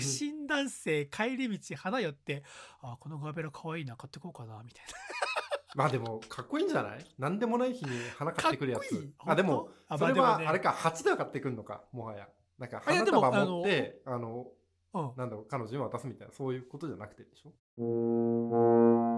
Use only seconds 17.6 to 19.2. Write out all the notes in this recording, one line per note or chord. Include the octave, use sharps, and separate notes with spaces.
A#2
A#2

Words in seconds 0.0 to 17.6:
身男性帰り道花寄って、あ、このガーベラ可愛いな、買ってこうかな、みたいな。まあでも、かっこいいんじゃない？なんでもない日に花買ってくるやかっこいい？つ。あ、でも、あそれは、あれか、鉢では買ってくんのか、もはや。なんか、花束持って、あの、うん。なんだろう、彼女に渡すみたいな、そういうことじゃなくてでしょ？